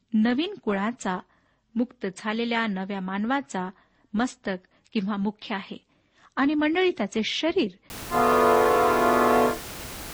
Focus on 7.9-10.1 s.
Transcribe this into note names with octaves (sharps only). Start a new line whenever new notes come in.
E2 B2 D3 B3 F4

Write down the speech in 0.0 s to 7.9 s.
नवीन कुळाचा मुक्त झालेल्या नव्या मानवाचा मस्तक किंवा मुख्य आहे. आणि मंडळी त्याचे शरीर